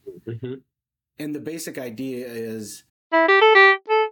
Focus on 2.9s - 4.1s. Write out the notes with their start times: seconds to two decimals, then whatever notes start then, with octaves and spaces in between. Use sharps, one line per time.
3.12 E4
3.28 G4
3.41 A4
3.55 G4
3.90 A4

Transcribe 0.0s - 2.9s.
Mhm. and the basic idea is